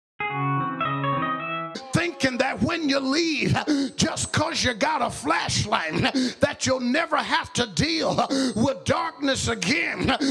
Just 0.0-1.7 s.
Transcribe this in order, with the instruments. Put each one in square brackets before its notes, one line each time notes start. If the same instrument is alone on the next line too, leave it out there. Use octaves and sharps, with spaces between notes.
[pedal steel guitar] G#4
C#3 F#4
E3 C4
E5
C#3 D#5
C#5
E3 C4
D#5
E3 E5